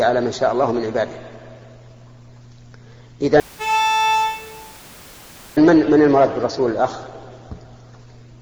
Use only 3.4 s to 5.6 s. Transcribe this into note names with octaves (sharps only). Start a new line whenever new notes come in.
A4